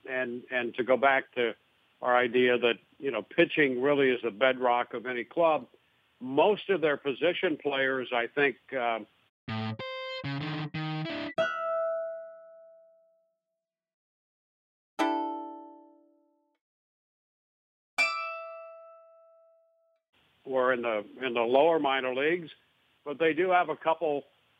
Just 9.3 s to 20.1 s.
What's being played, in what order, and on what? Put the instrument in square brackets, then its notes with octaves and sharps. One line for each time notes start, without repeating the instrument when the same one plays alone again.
[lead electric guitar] A2
C5
C#3
D3 D#3
D#3
D4 E4
[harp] E5 F6 F#6
[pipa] D4 E4 G4 A4
[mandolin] E5 D6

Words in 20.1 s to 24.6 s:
were in the in the lower minor leagues, but they do have a couple